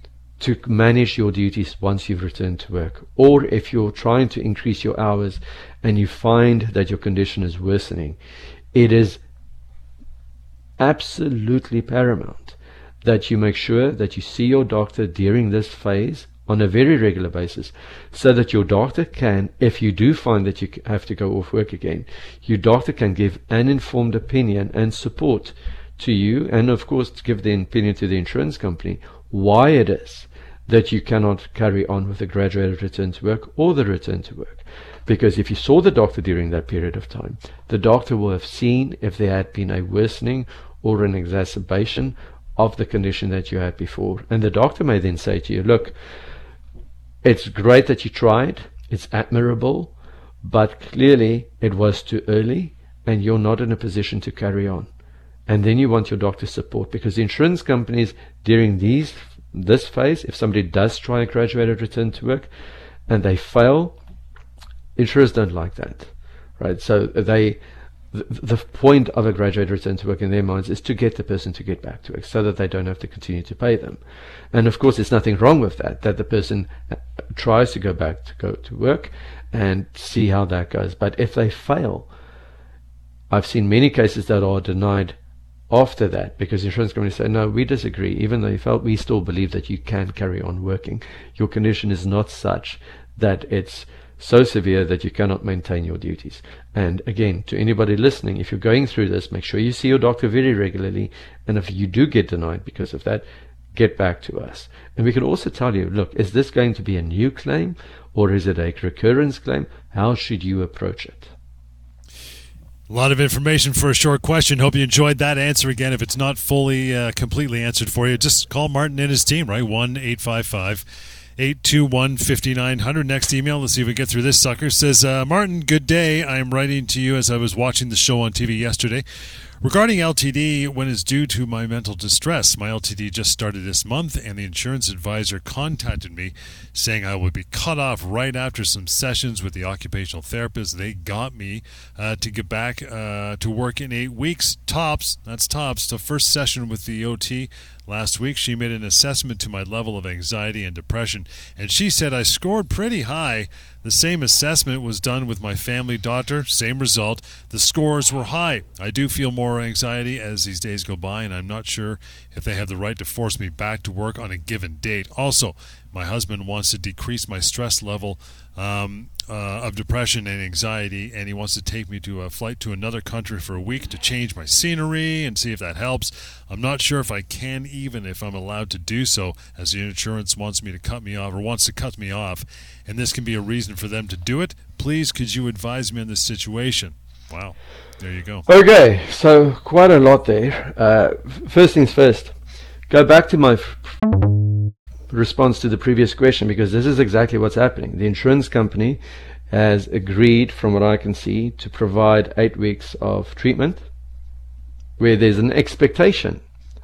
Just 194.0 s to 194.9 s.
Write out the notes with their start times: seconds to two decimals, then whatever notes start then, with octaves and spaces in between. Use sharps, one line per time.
194.02 A3
194.12 G2
194.22 G#2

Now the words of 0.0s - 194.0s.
to manage your duties once you've returned to work, or if you're trying to increase your hours and you find that your condition is worsening, it is absolutely paramount that you make sure that you see your doctor during this phase on a very regular basis so that your doctor can, if you do find that you have to go off work again, your doctor can give an informed opinion and support to you and of course give the opinion to the insurance company why it is that you cannot carry on with the graduated return to work or the return to work. Because if you saw the doctor during that period of time, the doctor will have seen if there had been a worsening or an exacerbation of the condition that you had before. And the doctor may then say to you, look, it's great that you tried, it's admirable, but clearly it was too early and you're not in a position to carry on. And then you want your doctor's support because insurance companies during these this phase, if somebody does try a graduated return to work and they fail, insurers don't like that, right? So they the, point of a graduate return to work in their minds is to get the person to get back to work so that they don't have to continue to pay them. And of course, there's nothing wrong with that, that the person uh, tries to go back to go to work and see how that goes. But if they fail, I've seen many cases that are denied after that because the insurance companies say, no, we disagree. Even though you felt, we still believe that you can carry on working. Your condition is not such that it's so severe that you cannot maintain your duties. And again, to anybody listening, if you're going through this, make sure you see your doctor very regularly. And if you do get denied because of that, get back to us. And we can also tell you, look, is this going to be a new claim or is it a recurrence claim? How should you approach it? A lot of information for a short question. Hope you enjoyed that answer again. If it's not fully, uh, completely answered for you, just call Martin and his team, right? 1 855 821 5900. Next email, let's see if we get through this sucker. Says, uh, Martin, good day. I'm writing to you as I was watching the show on TV yesterday. Regarding LTD, when it's due to my mental distress, my LTD just started this month, and the insurance advisor contacted me saying I would be cut off right after some sessions with the occupational therapist. They got me uh, to get back uh, to work in eight weeks. Tops, that's tops. The first session with the OT last week, she made an assessment to my level of anxiety and depression, and she said I scored pretty high. The same assessment was done with my family doctor, same result. The scores were high. I do feel more anxiety as these days go by, and I'm not sure if they have the right to force me back to work on a given date. Also, my husband wants to decrease my stress level um, uh, of depression and anxiety, and he wants to take me to a flight to another country for a week to change my scenery and see if that helps. I'm not sure if I can, even if I'm allowed to do so, as the insurance wants me to cut me off or wants to cut me off, and this can be a reason for them to do it. Please, could you advise me on this situation? Wow, there you go. Okay, so quite a lot there. Uh, first things first, go back to my f-